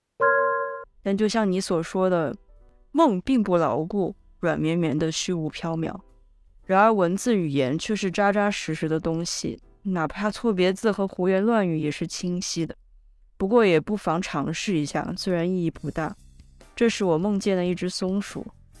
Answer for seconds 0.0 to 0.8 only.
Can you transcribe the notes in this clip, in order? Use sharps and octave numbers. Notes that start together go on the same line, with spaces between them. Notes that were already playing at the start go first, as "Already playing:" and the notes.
A#4 C#5 C6 F6 G#6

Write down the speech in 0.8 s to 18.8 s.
但就像你所说的，梦并不牢固，软绵绵的，虚无缥缈。然而，文字语言却是扎扎实实的东西，哪怕错别字和胡言乱语也是清晰的。不过，也不妨尝试一下，虽然意义不大。这是我梦见的一只松鼠。